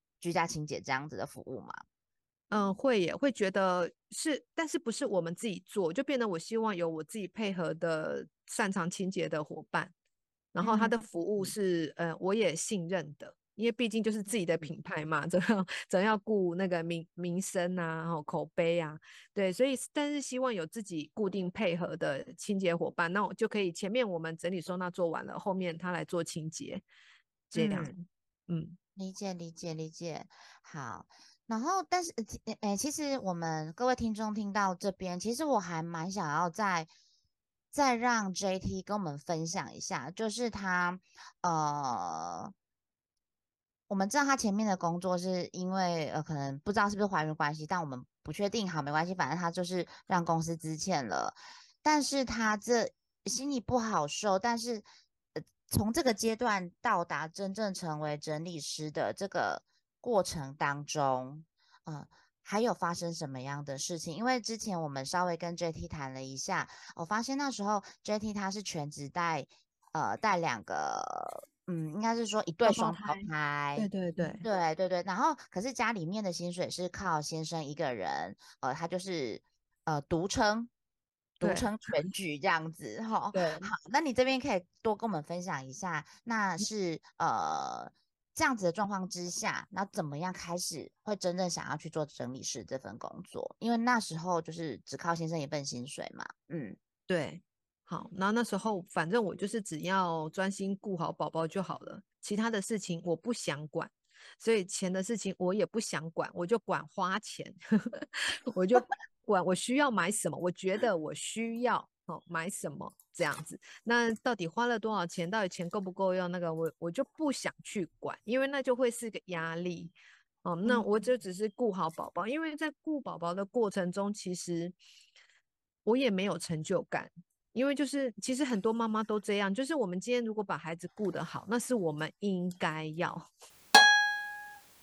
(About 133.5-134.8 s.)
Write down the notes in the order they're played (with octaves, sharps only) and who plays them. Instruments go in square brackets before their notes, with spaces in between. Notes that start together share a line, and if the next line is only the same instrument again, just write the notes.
[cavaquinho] G#5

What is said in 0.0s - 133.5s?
居家清洁这样子的服务吗？嗯，会也会觉得是，但是不是我们自己做，就变得我希望有我自己配合的擅长清洁的伙伴，然后他的服务是，呃，我也信任的。因为毕竟就是自己的品牌嘛，总要总要顾那个名名声啊，然后口碑啊，对，所以但是希望有自己固定配合的清洁伙伴，那我就可以前面我们整理收纳做完了，后面他来做清洁，这样，嗯，理解理解理解，好，然后但是诶，其实我们各位听众听到这边，其实我还蛮想要再 再让 JT 跟我们分享一下，就是他 呃。我们知道他前面的工作是因为呃，可能不知道是不是怀孕关系，但我们不确定。好，没关系，反正他就是让公司资欠了。但是他这心里不好受。但是呃，从这个阶段到达真正成为整理师的这个过程当中，呃，还有发生什么样的事情？因为之前我们稍微跟 JT 谈了一下，我发现那时候 JT 他是全职带 呃带两个。嗯，应该是说一对双胞胎，对对对对对对。然后，可是家里面的薪水是靠先生一个人，呃，他就是呃独撑，独撑全局这样子哈。对，好，那你这边可以多跟我们分享一下，那是呃这样子的状况之下，那怎么样开始会真正想要去做整理师这份工作？因为那时候就是只靠先生一份薪水嘛。嗯，对。好，那那时候反正我就是只要专心顾好宝宝就好了，其他的事情我不想管，所以钱的事情我也不想管，我就管花钱，我就管我需要买什么，我觉得我需要哦买什么这样子，那到底花了多少钱，到底钱够不够用，那个我我就不想去管，因为那就会是个压力哦。那我就只是顾好宝宝，因为在顾宝宝的过程中，其实我也没有成就感。因为就是，其实很多妈妈都这样，就是我们今天如果把孩子顾得好，那是我们应该要，